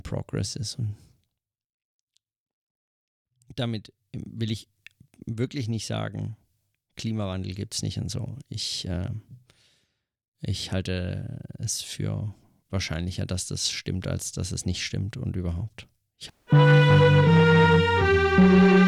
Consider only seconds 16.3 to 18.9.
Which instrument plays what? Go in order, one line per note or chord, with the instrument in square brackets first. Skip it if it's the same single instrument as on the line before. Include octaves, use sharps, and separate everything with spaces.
[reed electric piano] D3 [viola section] B4
[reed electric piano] G2
[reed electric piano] E3 [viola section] A#4
[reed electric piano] F#2
[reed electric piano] E2 [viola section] G4
[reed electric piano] F#3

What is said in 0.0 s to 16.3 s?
Progress ist. Und damit will ich wirklich nicht sagen, Klimawandel gibt es nicht und so. Ich, äh, ich halte es für wahrscheinlicher, dass das stimmt, als dass es nicht stimmt und überhaupt ich